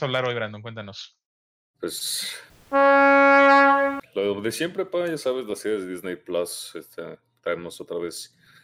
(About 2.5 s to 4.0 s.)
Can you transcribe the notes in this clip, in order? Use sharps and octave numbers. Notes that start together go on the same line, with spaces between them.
C#4